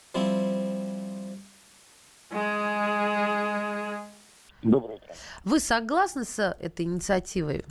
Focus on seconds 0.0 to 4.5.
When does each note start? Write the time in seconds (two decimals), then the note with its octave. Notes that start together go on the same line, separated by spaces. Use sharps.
0.15 F3 G3 C4 E4
2.32 G#3 G#4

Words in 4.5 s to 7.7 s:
Доброе утро. Вы согласны с этой инициативой?